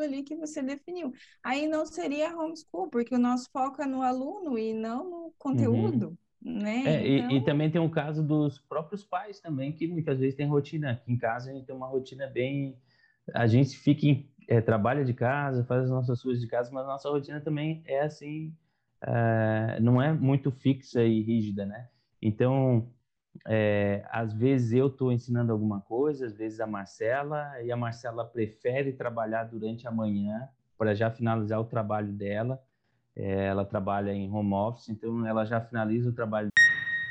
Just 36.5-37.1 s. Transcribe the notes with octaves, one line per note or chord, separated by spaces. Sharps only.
A#6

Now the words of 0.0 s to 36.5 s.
ali que você definiu. Aí não seria homeschool, porque o nosso foco é no aluno e não no conteúdo. Uhum. Né? É, então... e, e, também tem o caso dos próprios pais também, que muitas vezes tem rotina. Aqui em casa a gente tem uma rotina bem. A gente fica em, é, trabalha de casa, faz as nossas coisas de casa, mas a nossa rotina também é assim, é, não é muito fixa e rígida, né? Então, é, às vezes eu estou ensinando alguma coisa, às vezes a Marcela, e a Marcela prefere trabalhar durante a manhã para já finalizar o trabalho dela é, ela trabalha em home office, então ela já finaliza o trabalho